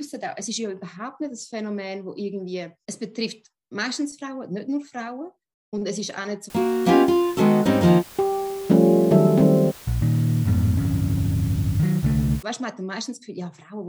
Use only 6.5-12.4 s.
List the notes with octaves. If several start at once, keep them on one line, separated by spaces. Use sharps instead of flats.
A#3 F#4
A#3 B3 C#4 D#4 F4 G4
F4
D#3 G#3 B3 C#4 F#4 A4
G#2 G3 C4 C#4 D#4
D#3 F3 A#3 D#4
G4
F3 G3 A3 C#4 F4
D#3 F#3 G3 A4 E5
D#3 G3 C4
A#1
A#2 D#3
A1 F2 G#2 B3
D1 G1 F2 C#4
D#3 F#3
C2 D3 A3